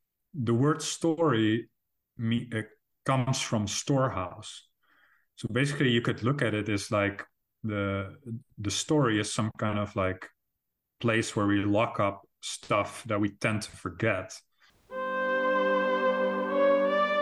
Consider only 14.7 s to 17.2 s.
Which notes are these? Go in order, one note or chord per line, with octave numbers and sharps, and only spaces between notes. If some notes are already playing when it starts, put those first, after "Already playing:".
G3 B3 D4 C5
C#5
D5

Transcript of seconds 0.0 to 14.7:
the word story me, uh, comes from storehouse. So basically, you could look at it as like the the story is some kind of like place where we lock up stuff that we tend to forget.